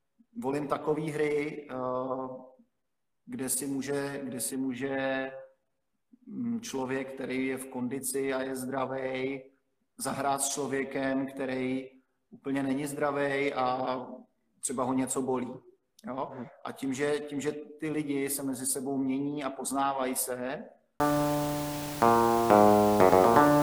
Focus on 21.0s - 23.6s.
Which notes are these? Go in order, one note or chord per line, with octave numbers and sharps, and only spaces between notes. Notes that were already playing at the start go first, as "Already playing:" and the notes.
Already playing: D3
A#2
G#2
F#2
F#2
A#2
D3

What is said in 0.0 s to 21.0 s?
volím takové hry, eh, kde si může, kde si může Mm, člověk, který je v kondici a je zdravý, zahrát s člověkem, který úplně není zdravý a třeba ho něco bolí. Jo? Mhm. A tím že, tím, že ty lidi se mezi sebou mění a poznávají se,